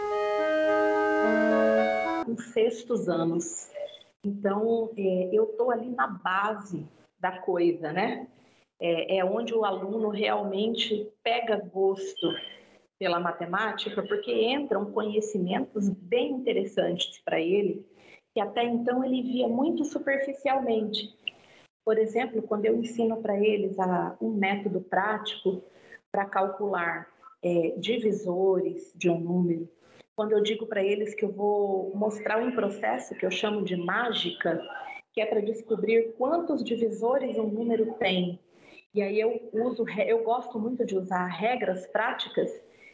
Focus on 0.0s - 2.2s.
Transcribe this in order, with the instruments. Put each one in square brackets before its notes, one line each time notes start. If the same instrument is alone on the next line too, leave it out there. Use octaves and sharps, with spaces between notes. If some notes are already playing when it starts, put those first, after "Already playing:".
Already playing: [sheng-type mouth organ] G#4
D#5
D#4
G#4
D#4
A3
C#5
F#5
E4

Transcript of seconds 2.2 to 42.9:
com sextos anos, então é, eu estou ali na base da coisa, né? É, é onde o aluno realmente pega gosto pela matemática, porque entram conhecimentos bem interessantes para ele, que até então ele via muito superficialmente. Por exemplo, quando eu ensino para eles a, um método prático para calcular é, divisores de um número, quando eu digo para eles que eu vou mostrar um processo que eu chamo de mágica, que é para descobrir quantos divisores um número tem. E aí eu uso, eu gosto muito de usar regras práticas